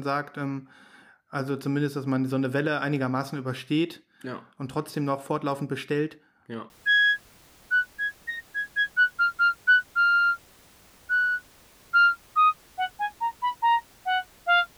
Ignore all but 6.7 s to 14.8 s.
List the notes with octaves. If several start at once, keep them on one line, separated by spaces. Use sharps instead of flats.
G#6
F#6
G#6
A#6
G#6
G#6
F#6
F6
F6
F#6
F6
F#6
F6
D#6
F#5
G#5
A#5
B5
A#5
F#5
F5